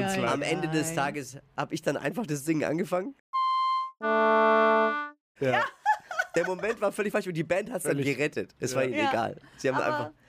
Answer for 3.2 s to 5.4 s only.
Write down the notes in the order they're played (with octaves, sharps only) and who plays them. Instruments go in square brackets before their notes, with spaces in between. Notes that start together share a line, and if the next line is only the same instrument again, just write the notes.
[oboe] C6
[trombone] A3 [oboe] D4